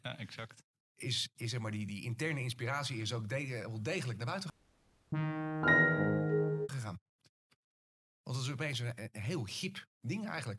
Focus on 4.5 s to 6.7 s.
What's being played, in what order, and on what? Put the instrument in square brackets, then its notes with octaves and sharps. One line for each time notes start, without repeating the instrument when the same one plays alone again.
[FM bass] D#3
[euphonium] E2 [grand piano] F6 A#6
[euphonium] G#2
G#4